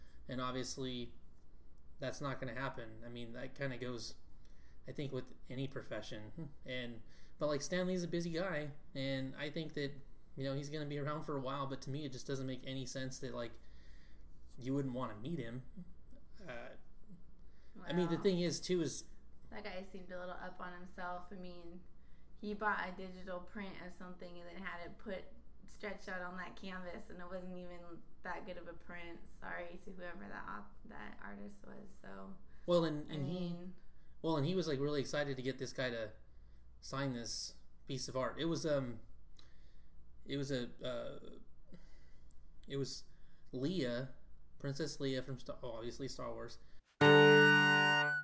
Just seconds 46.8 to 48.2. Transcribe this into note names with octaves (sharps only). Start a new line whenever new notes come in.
D3 G3 A4 A#5 F#6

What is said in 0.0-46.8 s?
and obviously that's not going to happen. I mean, that kind of goes, I think, with any profession. And, but like Stan Lee's a busy guy, and I think that, you know, he's going to be around for a while, but to me, it just doesn't make any sense that, like, you wouldn't want to meet him. Uh, wow. I mean, the thing is, too, is that guy seemed a little up on himself. I mean, he bought a digital print of something and then had it put stretched out on that canvas, and it wasn't even that good of a print. Sorry to whoever that that artist was. So well, and, and mean, he well, and he was like really excited to get this guy to sign this piece of art. It was um, it was a uh, it was Leia, Princess Leia from Star, obviously Star Wars